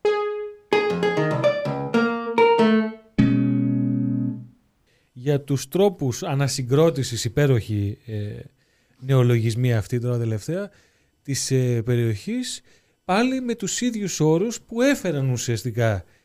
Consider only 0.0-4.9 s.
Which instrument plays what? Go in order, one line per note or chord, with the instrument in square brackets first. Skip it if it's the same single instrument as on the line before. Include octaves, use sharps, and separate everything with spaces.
[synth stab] G#4
[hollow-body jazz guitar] G#4
F2
G#4
D#3
C2
D5
C#2
A#3
A#4
A3
[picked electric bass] B2 G#3 C#4